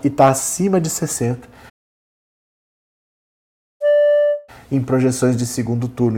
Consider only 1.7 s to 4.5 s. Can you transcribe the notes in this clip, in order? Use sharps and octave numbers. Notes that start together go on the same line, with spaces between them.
D5